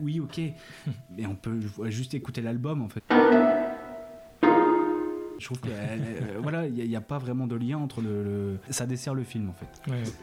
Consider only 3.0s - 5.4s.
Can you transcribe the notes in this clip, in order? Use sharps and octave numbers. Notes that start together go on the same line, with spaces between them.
B3 D4 D#4 A#4 B4
E5
D#4 F4 G#4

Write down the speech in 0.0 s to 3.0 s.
Oui, ok. Mais on peut juste écouter l'album, en fait.